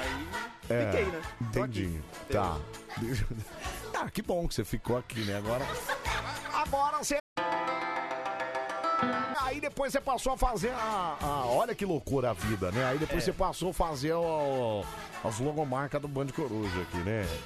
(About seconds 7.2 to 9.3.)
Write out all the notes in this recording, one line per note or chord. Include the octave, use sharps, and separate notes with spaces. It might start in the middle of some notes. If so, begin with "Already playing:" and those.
F3 E4
C3
C4
F3
C3
C3
G3
C3
C3
G3
E4
C3 B3
A3 C4